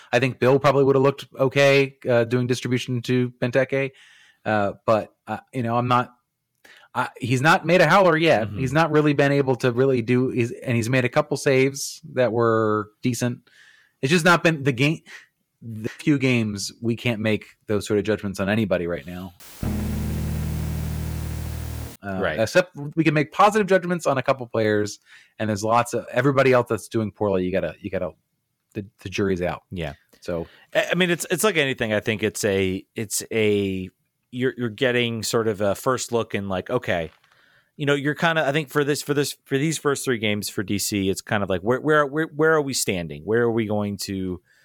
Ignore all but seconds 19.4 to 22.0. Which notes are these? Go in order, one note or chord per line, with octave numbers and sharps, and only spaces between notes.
D#1 D#2 G#3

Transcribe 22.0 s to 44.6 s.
Uh, Right. Except we can make positive judgments on a couple players, and there's lots of everybody else that's doing poorly. You gotta you gotta the, the jury's out. yeah, So I I mean, it's it's like anything. I think it's a it's a you're you're getting sort of a first look and like okay, you know, you're kind of I think for this for this for these first three games for DC, it's kind of like where where where where are we standing? Where are we going to